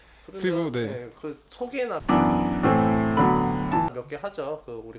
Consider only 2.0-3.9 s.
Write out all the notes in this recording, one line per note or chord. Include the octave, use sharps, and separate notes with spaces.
F#2 E3 B3 D4 D6
A2 E3 A3 C4
D3 F#3 B3 B5
E3 A5